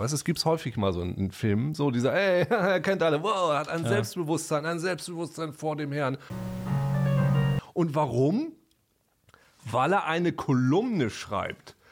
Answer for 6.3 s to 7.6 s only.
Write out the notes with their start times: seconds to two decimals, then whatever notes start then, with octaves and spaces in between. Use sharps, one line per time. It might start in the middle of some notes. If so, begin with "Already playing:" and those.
Already playing: B1 A#2 F#3
6.66 D2 C#3 F#3 A3
6.94 D5
7.05 C#5
7.17 B1 B2 G3 A#3 C5
7.34 A#4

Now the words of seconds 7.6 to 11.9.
Und warum? weil er eine Kolumne schreibt.